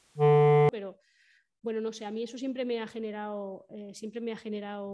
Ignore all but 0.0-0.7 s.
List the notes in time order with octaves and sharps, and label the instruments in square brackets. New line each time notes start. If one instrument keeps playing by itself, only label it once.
[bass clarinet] D3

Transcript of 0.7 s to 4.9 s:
Pero bueno, no sé, a mí eso siempre me ha generado, eh, siempre me ha generado